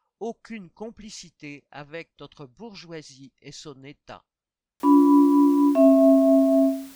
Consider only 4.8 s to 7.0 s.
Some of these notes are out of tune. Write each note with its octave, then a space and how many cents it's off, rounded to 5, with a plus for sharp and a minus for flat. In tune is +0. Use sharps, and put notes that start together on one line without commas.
D4 -45 F4 +10 B5 +0
C#4 -40 E5 +0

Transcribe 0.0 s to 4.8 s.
aucune complicité avec notre bourgeoisie et son État.